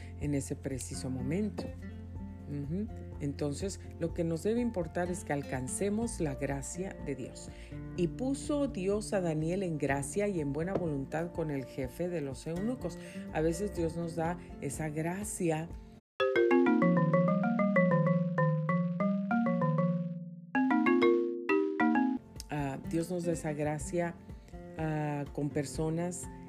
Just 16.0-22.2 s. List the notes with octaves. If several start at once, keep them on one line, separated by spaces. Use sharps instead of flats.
G4 C5
F4 A#4
C4 F4
A#3 D#4
F3
D#3
F3
G3
A#3
G3
F3
D#3
F3
D#3
F3
G3
A#3
F3
D#3
F3
C4
A#3 D#4
C4 F4
F4 A#4
D#4 G4
A#3 D#4
C4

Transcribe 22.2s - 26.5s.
ah, Dios nos da esa gracia ah, con personas